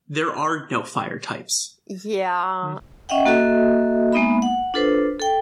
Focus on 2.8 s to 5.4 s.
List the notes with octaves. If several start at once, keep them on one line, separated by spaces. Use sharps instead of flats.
C#4 D#5 E5 F#5 G5
A#3 F#4 A4 D#5 E5
G#3 A#3 B3 D#4 E5 B5
F#5
D4 F4 A4 B4 C5
A4 G5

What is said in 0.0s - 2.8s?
There are no fire types. Yeah.